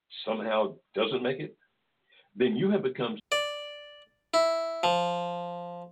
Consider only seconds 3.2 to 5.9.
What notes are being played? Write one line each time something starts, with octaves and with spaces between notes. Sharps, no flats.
D5
E4
F3